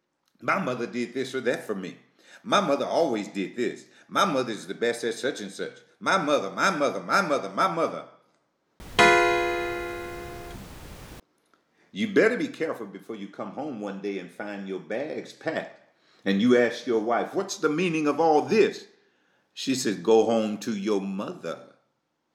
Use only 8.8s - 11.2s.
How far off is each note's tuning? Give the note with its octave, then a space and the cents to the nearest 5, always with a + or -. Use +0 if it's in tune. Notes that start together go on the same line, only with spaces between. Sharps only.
F4 +0 G#4 +0 B4 +0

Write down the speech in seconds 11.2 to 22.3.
You better be careful before you come home one day and find your bags packed. And you ask your wife, What's the meaning of all this? She says, Go home to your mother.